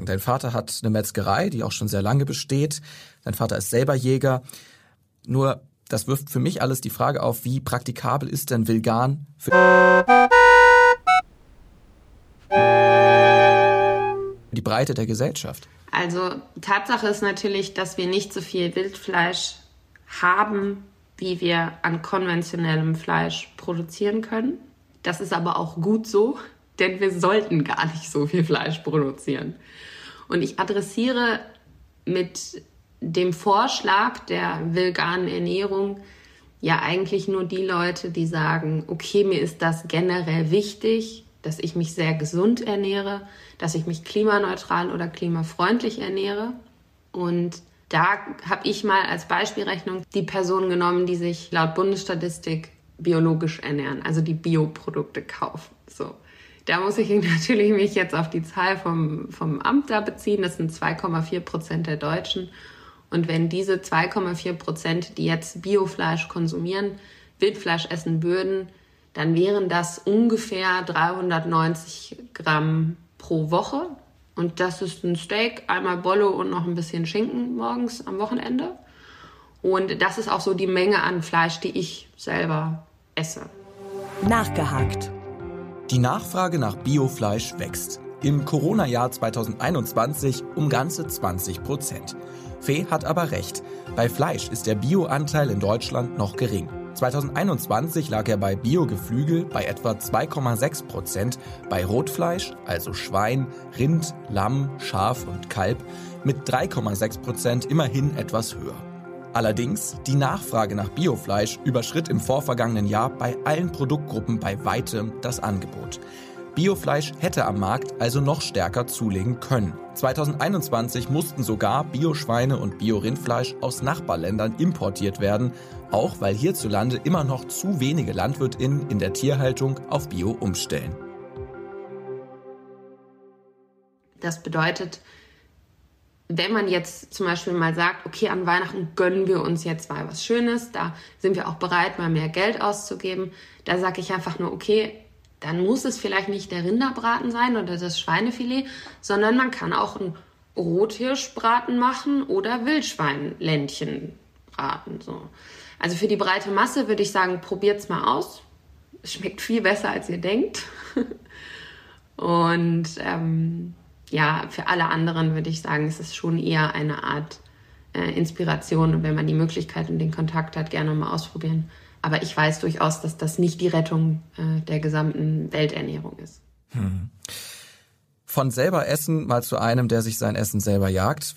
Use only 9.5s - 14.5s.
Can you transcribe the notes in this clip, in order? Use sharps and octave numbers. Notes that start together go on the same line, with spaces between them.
F#3 C5
B3 G5
B4 A#5
F#5 E6
A#2 G4 D5 G5 G#5